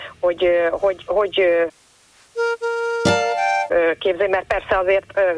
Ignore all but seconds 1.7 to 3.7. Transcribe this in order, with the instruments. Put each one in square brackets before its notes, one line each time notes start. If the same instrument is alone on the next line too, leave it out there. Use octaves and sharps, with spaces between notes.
[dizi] A#4
A#4
[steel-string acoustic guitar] D5 F5 A5
[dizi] G5